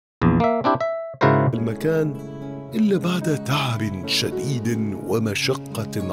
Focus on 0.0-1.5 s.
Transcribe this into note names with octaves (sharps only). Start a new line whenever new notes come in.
A#1 E2
A#3 E5
C4 D4 E4 G4
E5
G#2 C#3 E4 F#4 A#4 C5